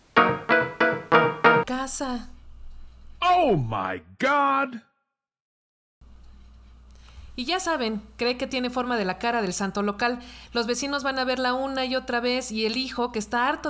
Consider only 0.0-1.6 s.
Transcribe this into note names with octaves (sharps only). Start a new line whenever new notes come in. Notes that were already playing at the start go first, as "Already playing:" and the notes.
F#3 A#3 D#4 A#4 C#5
A#3 E4 B4
A#3 E4 B4
E3 A#3 D#4 A#4
E3 A#3 D#4 A#4